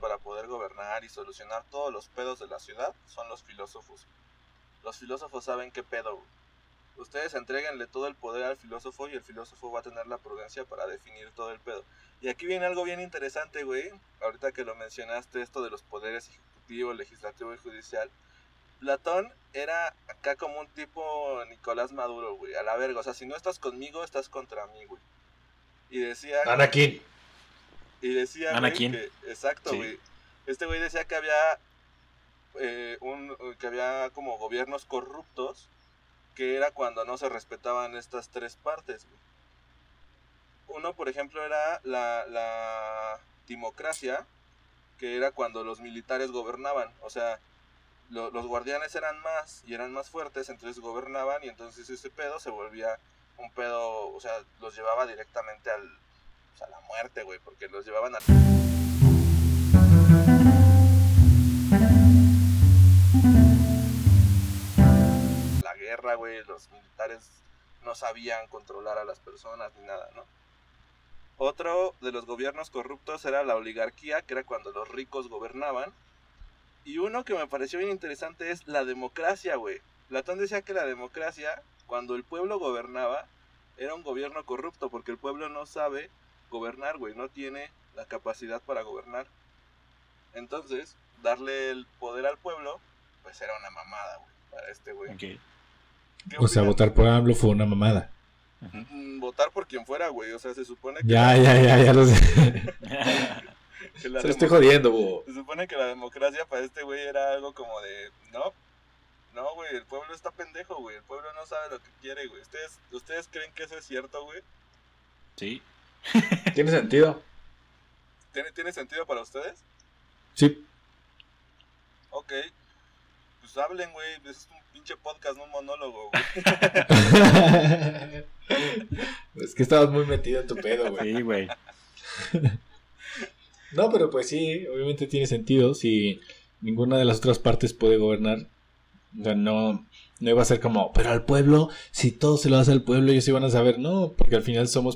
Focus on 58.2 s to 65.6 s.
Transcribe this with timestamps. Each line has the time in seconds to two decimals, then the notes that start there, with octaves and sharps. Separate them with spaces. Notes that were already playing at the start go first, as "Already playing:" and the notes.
58.28 E2 C3 G3
59.02 E2 C3
59.73 F#2 F#3
59.91 E3
60.09 E3
60.28 B3
60.40 B3
60.45 F#2 C4
61.18 E2 B2
61.72 G3
61.80 A3
61.90 F#2 B3
62.62 F#2
63.14 C4
63.24 B3
63.34 E2 B2 A3
64.06 G2
64.78 E2 C3 G3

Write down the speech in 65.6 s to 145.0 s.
la guerra, güey, los militares no sabían controlar a las personas ni nada, ¿no? Otro de los gobiernos corruptos era la oligarquía, que era cuando los ricos gobernaban. Y uno que me pareció bien interesante es la democracia, güey. Platón decía que la democracia, cuando el pueblo gobernaba, era un gobierno corrupto, porque el pueblo no sabe gobernar, güey, no tiene la capacidad para gobernar. Entonces, darle el poder al pueblo, pues era una mamada, güey, para este güey. Ok. ¿Qué O sea, votar por AMLO fue una mamada. Votar por quien fuera, güey. O sea, se supone que, Ya, ya, ya, ya lo sé. Se lo estoy jodiendo, bo. se supone que la democracia para este güey era algo como de, no, no, güey, el pueblo está pendejo, güey. El pueblo no sabe lo que quiere, güey. ¿Ustedes, ¿Ustedes creen que eso es cierto, güey? Sí. ¿Tiene sentido? ¿Tiene, ¿Tiene sentido para ustedes? Sí. Ok. Pues hablen, güey. Es un pinche podcast, no un monólogo, güey. es que estabas muy metido en tu pedo, güey. Sí, güey. No, pero pues sí, obviamente tiene sentido. Si ninguna de las otras partes puede gobernar, o sea, no, no iba a ser como, pero al pueblo, si todo se lo hace al pueblo, ellos iban a saber. No, porque al final somos